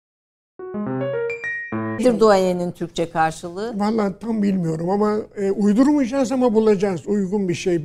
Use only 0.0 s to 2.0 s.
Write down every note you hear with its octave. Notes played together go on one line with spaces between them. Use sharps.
F#4
G#3
C3
C#5
A#4
D7
A#6
A2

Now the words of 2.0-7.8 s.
İnşallah. duayenin Türkçe karşılığı? Vallahi tam bilmiyorum ama e, uydurmayacağız ama bulacağız uygun bir şey.